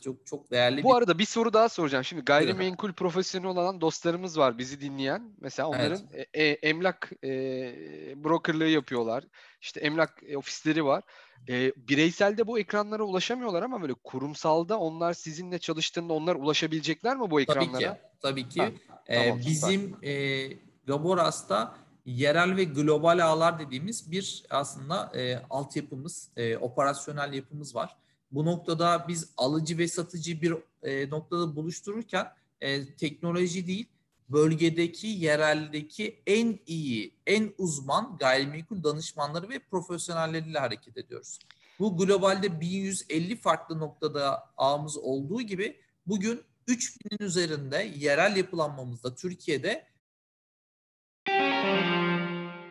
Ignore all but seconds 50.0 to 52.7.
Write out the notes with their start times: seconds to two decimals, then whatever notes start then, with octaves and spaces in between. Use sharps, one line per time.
51.28 G4
51.39 C#4
51.51 A#4
51.63 G3
51.75 F3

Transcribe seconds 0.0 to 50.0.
çok çok değerli Bu bir... arada bir soru daha soracağım. Şimdi gayrimenkul profesyonel olan dostlarımız var bizi dinleyen. Mesela onların evet. e, e, emlak e, brokerlığı yapıyorlar. İşte emlak ofisleri var. E, bireyselde bu ekranlara ulaşamıyorlar ama böyle kurumsalda onlar sizinle çalıştığında onlar ulaşabilecekler mi bu ekranlara? Tabii ki. Tabii ki. Ha, ee, tamam, bizim e, Gaboras'ta yerel ve global ağlar dediğimiz bir aslında e, altyapımız, e, operasyonel yapımız var. Bu noktada biz alıcı ve satıcı bir e, noktada buluştururken e, teknoloji değil, bölgedeki, yereldeki en iyi, en uzman gayrimenkul danışmanları ve profesyonelleriyle hareket ediyoruz. Bu globalde 1150 farklı noktada ağımız olduğu gibi bugün 3000'in üzerinde yerel yapılanmamızda Türkiye'de